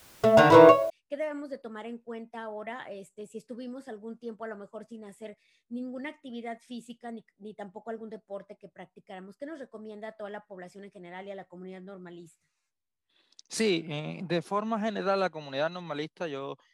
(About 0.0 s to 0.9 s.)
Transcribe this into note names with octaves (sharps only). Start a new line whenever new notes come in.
A3
D3 D#3
D#3 E3 E4
C#5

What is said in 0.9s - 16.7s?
que debemos de tomar en cuenta ahora, este, si estuvimos algún tiempo a lo mejor sin hacer ninguna actividad física ni, ni tampoco algún deporte que practicáramos. ¿Qué nos recomienda a toda la población en general y a la comunidad normalista? Sí, eh, de forma general, la comunidad normalista yo